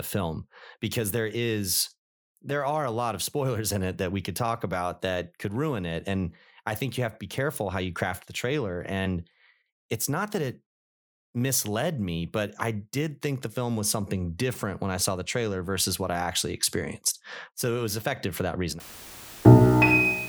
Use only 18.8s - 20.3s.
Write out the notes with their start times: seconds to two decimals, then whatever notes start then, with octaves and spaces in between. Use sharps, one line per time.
19.45 B1
19.82 D#7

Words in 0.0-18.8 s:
film because there is there are a lot of spoilers in it that we could talk about that could ruin it and I think you have to be careful how you craft the trailer and it's not that it misled me, but I did think the film was something different when I saw the trailer versus what I actually experienced. So it was effective for that reason.